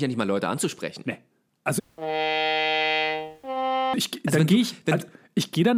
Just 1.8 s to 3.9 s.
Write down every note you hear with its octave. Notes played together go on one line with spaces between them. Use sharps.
D#3
C4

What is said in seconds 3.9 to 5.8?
ich, also dann gehe ich, also ich gehe dann